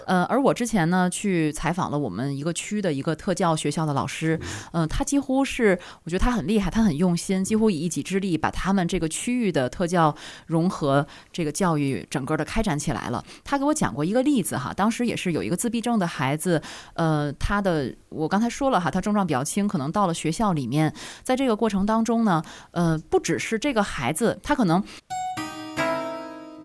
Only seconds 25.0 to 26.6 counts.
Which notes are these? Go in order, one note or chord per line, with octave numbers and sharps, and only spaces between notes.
F#5
D#4 G4
C4 D#4 E4 A#4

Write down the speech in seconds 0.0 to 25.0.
呃，而我之前呢去采访了我们一个区的一个特教学校的老师，嗯、他几乎是我觉得他很厉害，他很用心，几乎以一己之力把他们这个区域的特教融合这个教育整个的开展起来了。他给我讲过一个例子哈，当时也是有一个自闭症的孩子，呃，他的我刚才说了哈，他症状比较轻，可能到了学校里面，在这个过程当中呢，呃，不只是这个孩子，他可能